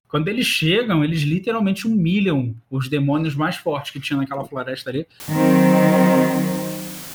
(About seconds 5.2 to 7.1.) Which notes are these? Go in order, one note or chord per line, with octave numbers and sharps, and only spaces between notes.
D#3 F#3 C4